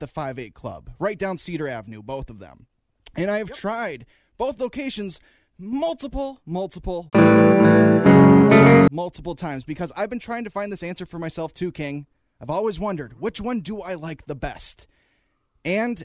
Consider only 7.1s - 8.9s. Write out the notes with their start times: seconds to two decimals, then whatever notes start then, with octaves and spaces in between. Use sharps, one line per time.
7.15 A2 E3 G3
7.60 A2 E3
8.05 F#2 C#3 F#3 G#3
8.51 F#2 C#3 F#3 A3
8.66 A#3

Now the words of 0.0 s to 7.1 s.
the Five Eight Club, right down Cedar Avenue, both of them. And I have tried both locations multiple, multiple,